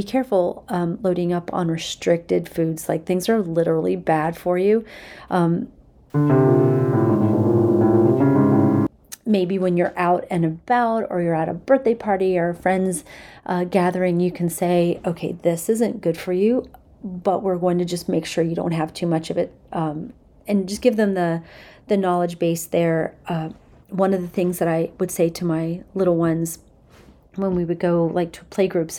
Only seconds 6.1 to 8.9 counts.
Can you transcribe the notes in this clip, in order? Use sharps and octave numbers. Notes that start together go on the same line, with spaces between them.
D3
C3
A#2
A#2
A#2
A2
G#2
A2
B2
A#2
A2
G#2
A2
A#2
C3
C#3
G#2
A2